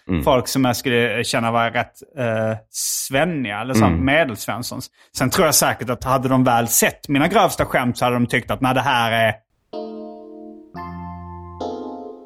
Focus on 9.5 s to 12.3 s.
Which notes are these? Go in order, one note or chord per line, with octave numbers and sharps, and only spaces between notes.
A3 D#4 F4
F2 F4 A5 C6
B3 C4 D#4 F4 G#4 A4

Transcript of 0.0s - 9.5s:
folk som jag skulle känna var rätt eh, svenniga, eller så här, medelsvenssons. Sen tror jag säkert att hade de väl sett mina grövsta skämt så hade de tyckt att nej, det här är,